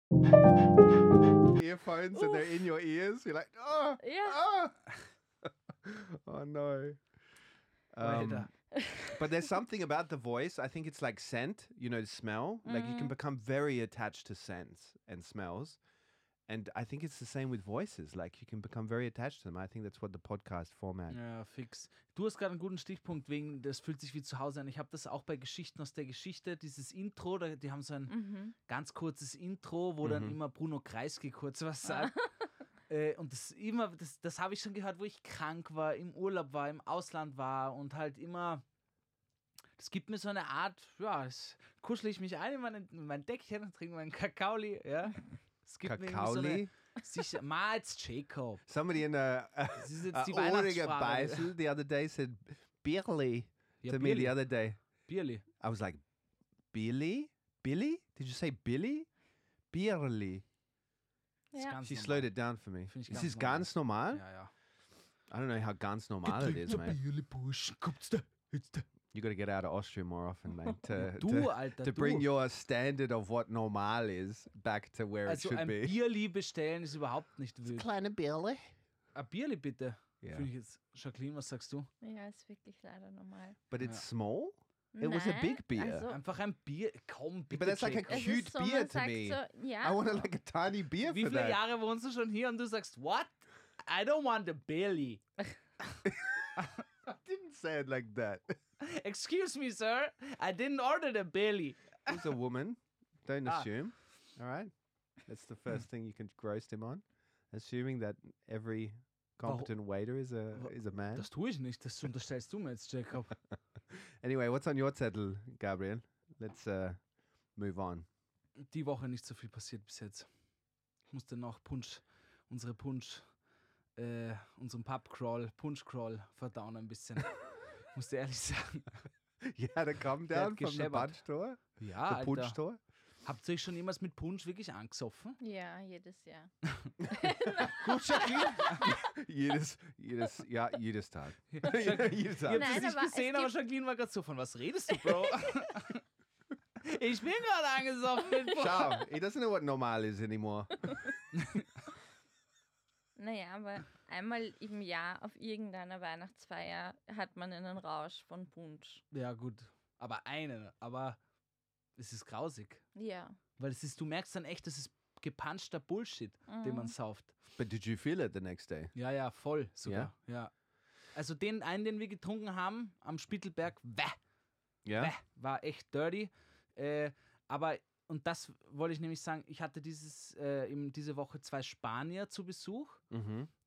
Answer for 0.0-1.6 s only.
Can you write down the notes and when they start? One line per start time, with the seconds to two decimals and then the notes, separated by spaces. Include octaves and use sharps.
0.11 F2 C3 D#3
0.33 D5
0.44 G2 F3 G5
0.78 G2 F3 G#4
1.11 G#2 D#3 G4
1.43 C3 F3 F4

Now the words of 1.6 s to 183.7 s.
earphones, and they're in your ears. You're like, oh, Ja. oh, oh no. Um, Weiter. but there's something about the voice. I think it's like scent, you know, the smell. Like you can become very attached to scents and smells. And I think it's the same with voices. Like you can become very attached to them. I think that's what the podcast format. Ja, fix. Du hast gerade einen guten Stichpunkt wegen, das fühlt sich wie zu Hause an. Ich habe das auch bei Geschichten aus der Geschichte, dieses Intro, da, die haben so ein ganz kurzes Intro, wo dann immer Bruno Kreisky kurz was sagt. äh, und das immer, das, das habe ich schon gehört, wo ich krank war, im Urlaub war, im Ausland war und halt immer. Das gibt mir so eine Art, ja, das kuschel ich mich ein in, meine, in mein Deckchen und trinke meinen Kakaoli, ja. Es gibt mir irgendwie so eine, Kakaoli? sicher, Jacob. Somebody in a, a, Das ist jetzt a die Beisel the other day said Birli Ja, to me the other day. Bierli. I was like, Billy? Billy? Did you say Billy? Birli. Ja. Ganz She normal. slowed it down for me. Finde ich This ganz is normal. ganz normal. Ja, ja. I don't know how ganz normal it is, mate. Bierli Busch, kommt's da, jetzt da. You got to get out of Austria more often, mate, to, Du, to, Alter, to du. bring your standard of what normal is back to where Also it should ein be. Bierli bestellen ist überhaupt nicht wild. Kleine Birli. Ein Bierli bitte. Ja. Finde ich jetzt. Jacqueline, was sagst du? ja, ist wirklich leider normal. But it's small. It was a Nein, big beer. Also, Einfach ein Bier. Komm, bitte. But that's like a cute so, beer man to me. So, ja, I want like a tiny beer Wie for viele that. Jahre wohnst du schon hier und du sagst, what? I don't want a Bierli. I didn't say it like that. Excuse me, sir. I didn't order the Bierli. He's a woman. Don't Ah. assume. All right. That's the first thing you can roast him on. Assuming that every competent waiter is a is a man. Das tue ich nicht. Das unterstellst du mir jetzt, Jacob. Anyway, what's on your zettel, Gabriel? Let's uh, move on. Die Woche nicht so viel passiert bis jetzt. Ich musste noch Punsch, unsere Punsch, äh, unseren Pub-Crawl, Punsch-Crawl verdauen ein bisschen. musste ehrlich sagen. You had a come Der hat down from the gescheppert. punch store, Ja, store. Habt ihr euch schon jemals mit Punsch wirklich angesoffen? ja, jedes Jahr. Gut, Jacqueline? jedes, jedes, ja, jedes Tag. jedes Ich Tag. hab Nein, das nicht aber es gesehen, aber Jacqueline war gerade so, von was redest du, Bro? ich bin gerade angesoffen mit Punsch. Schau, he doesn't know what normal is anymore. Naja, aber einmal im Jahr auf irgendeiner Weihnachtsfeier hat man einen Rausch von Punsch. Ja, gut. Aber einen. Aber es ist grausig. Ja. Weil es ist, du merkst dann echt, das ist gepanschter Bullshit, den man sauft. But did you feel it the next day? Ja, ja, voll sogar. Ja. Also den einen, den wir getrunken haben am Spittelberg, wäh, Yeah. wäh, war echt dirty. Äh, aber, und das wollte ich nämlich sagen, ich hatte dieses, äh, eben diese Woche zwei Spanier zu Besuch. Mhm.